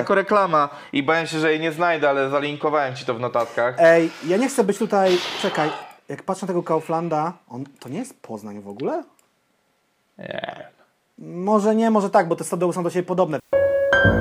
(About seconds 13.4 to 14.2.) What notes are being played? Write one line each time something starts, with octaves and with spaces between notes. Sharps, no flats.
C#5
G6
A1